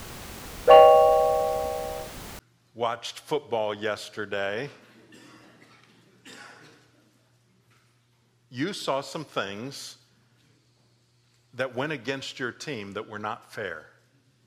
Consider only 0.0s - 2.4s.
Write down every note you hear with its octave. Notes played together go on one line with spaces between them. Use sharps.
B4 C#5 D#5 G5 C#6 F7